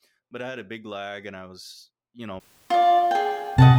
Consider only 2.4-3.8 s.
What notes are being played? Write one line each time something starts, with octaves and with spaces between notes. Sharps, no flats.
F4 D5
G#4 G5
C3 D#5 F#5 A5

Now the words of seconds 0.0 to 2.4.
but I had a big lag and I was, you know,